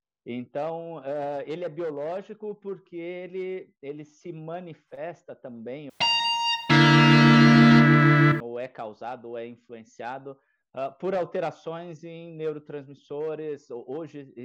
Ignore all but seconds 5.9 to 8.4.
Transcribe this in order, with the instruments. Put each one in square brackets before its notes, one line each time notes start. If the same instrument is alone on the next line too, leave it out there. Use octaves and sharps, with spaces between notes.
[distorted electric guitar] A#5
[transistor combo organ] D3 E4 [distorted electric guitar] A#3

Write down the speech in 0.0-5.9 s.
Então, uh, ele é biológico porque ele, ele se manifesta também,